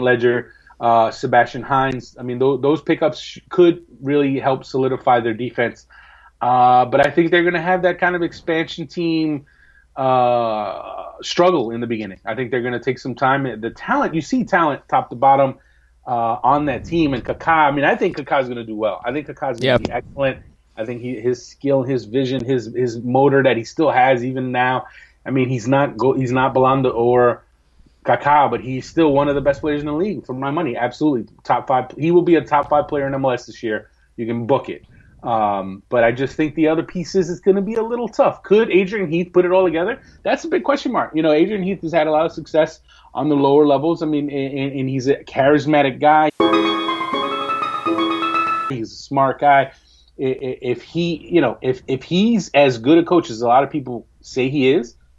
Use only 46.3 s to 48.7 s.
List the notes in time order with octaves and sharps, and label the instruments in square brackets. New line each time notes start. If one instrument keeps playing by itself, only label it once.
[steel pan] E4 G#4 C5 C#6
D#6
C#6
C6
C6
C#4 G#4 C#5 C#6
D#6
E6
D#6
E6
D#6
D#6
E4 G#4 C5 D#6
C#6
D#6
E6
E6
E6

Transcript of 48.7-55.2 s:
He's a smart guy. If he, you know, if if he's as good a coach as a lot of people say he is,